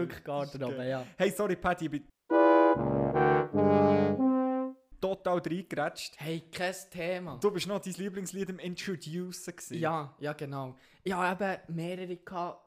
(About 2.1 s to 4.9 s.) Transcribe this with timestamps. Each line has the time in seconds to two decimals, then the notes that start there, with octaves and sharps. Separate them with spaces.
2.31 E4 F4 G#4 B4 D5
2.76 C#2 A#2
3.13 D2 D3 E3 F#4 A#4 G5
3.54 G2 D3 G#3
4.18 C4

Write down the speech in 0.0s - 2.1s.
wirklich Garderobe, ja. Hey, sorry Patty, ich bin